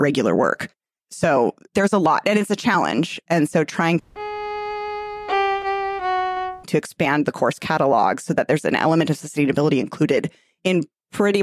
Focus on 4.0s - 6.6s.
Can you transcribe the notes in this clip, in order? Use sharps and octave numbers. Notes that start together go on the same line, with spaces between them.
G#4
G4
G4
F#4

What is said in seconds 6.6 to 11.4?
to expand the course catalog so that there's an element of sustainability included in pretty